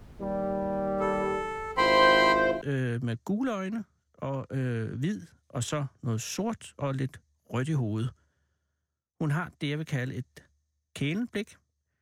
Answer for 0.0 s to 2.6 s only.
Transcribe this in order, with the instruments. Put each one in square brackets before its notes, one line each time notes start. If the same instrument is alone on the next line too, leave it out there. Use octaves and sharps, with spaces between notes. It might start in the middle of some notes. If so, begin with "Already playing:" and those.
[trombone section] D#2 G3
[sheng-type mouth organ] A4
[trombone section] G#1 E4 F4 [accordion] C5 [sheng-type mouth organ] G5 B5 C6